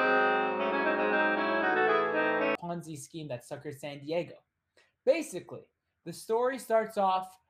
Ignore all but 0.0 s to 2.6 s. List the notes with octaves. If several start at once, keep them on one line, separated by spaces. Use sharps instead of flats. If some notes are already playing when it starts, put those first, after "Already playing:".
Already playing: G#2 F#3 G#3 C4
A3 C#4
C#4 E4
C4 D#4
G#3 C4
C4 D#4
C#4 E4
A2 E3 D#4 F#4
F#4 A4
E4 G#4
C4 D#4
A3 C#4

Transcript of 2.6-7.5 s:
Ponzi scheme that suckered San Diego. Basically, the story starts off